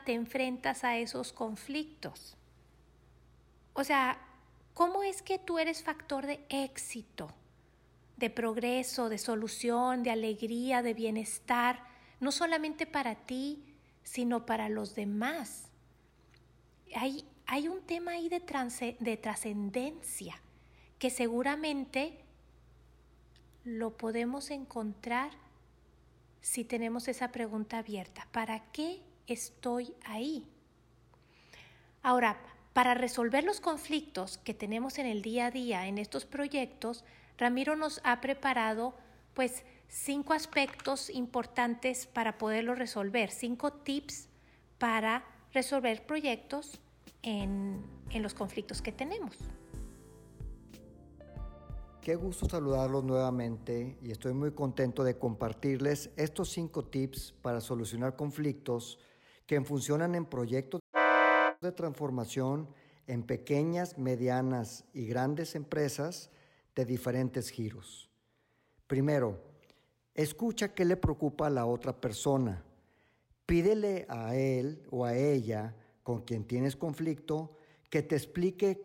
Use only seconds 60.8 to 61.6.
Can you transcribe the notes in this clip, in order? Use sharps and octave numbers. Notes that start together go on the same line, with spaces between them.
D#4 B4 C5 D5 E5 F#5